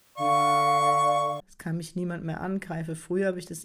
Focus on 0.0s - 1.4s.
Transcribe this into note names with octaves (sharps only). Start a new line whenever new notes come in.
D3 D5 F5 C#6